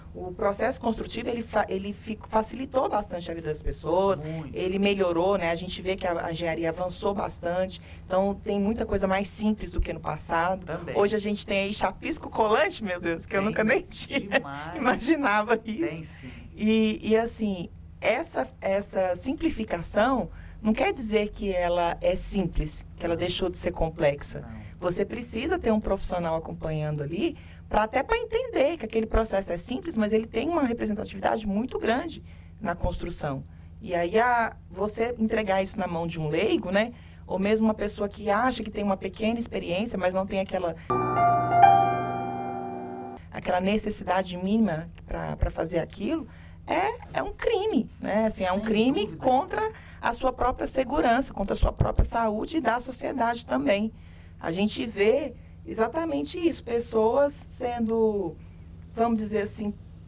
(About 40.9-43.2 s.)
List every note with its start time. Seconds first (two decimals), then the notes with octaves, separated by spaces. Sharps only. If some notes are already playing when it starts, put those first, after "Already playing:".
Already playing: B1 B2 D6
41.16 F5
41.51 F5
41.63 G5